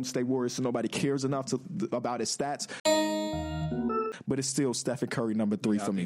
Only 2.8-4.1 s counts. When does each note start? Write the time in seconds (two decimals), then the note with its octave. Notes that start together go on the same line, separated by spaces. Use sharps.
2.86 G#3 D#4
3.33 D#2 D#3 F5
3.71 A#3 B3 F#4
3.89 A4 E6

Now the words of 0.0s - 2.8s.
State Warriors, so nobody cares enough to, about his stats.